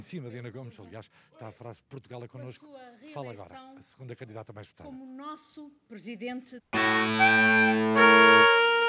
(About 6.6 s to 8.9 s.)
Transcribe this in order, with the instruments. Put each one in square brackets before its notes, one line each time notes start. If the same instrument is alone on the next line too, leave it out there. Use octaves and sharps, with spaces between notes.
[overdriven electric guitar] A2 E4 [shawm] F#4
[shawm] G5
[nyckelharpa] A#4 [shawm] C#5